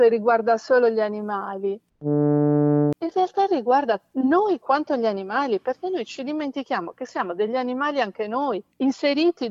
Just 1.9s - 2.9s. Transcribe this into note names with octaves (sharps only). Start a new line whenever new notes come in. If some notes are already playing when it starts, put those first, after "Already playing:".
D3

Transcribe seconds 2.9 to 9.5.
In realtà riguarda noi quanto gli animali, perché noi ci dimentichiamo che siamo degli animali anche noi, inseriti